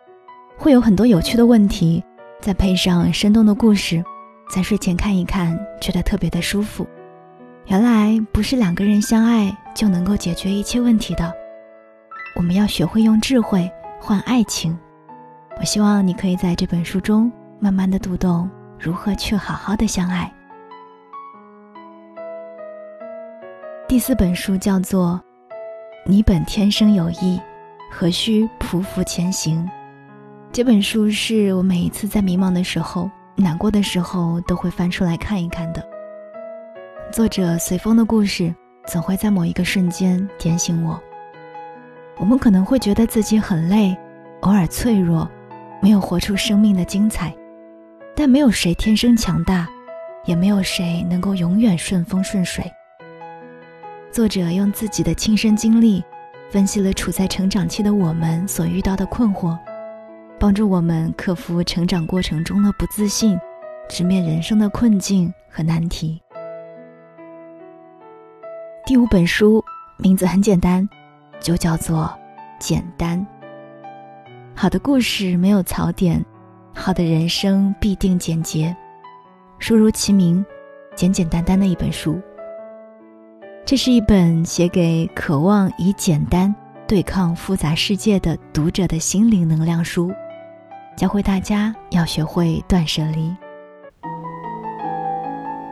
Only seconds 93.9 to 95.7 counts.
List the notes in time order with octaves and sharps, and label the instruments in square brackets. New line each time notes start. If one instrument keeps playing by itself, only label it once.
[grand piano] E3 A#5
B5
A3 A#5
A5
G#5
E3 G5
G5
C#4 G#5
A5